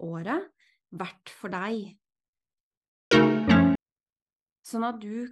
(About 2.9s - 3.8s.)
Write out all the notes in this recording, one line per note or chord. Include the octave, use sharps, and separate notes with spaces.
C#3 A3 D#4 F#4 A#4
F#2 F3 A3 C#4